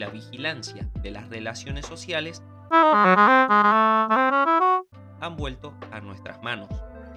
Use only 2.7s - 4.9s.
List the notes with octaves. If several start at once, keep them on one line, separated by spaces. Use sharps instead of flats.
E4
D#4
G#3
F#3
G#3
C4
G#3
G#3
A3
A3
C4
C#4
E4
F#4